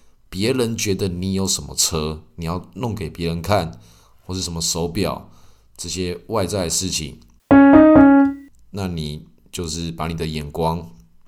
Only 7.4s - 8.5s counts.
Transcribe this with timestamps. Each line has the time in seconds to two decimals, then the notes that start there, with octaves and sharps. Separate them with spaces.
7.51 C#4
7.73 D#4
7.95 C#4